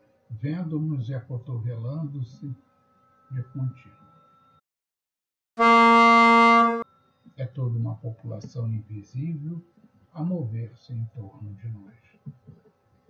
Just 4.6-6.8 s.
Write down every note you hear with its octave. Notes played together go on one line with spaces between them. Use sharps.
A#3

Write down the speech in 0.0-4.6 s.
vendo-nos e acotovelando-se de contínuo.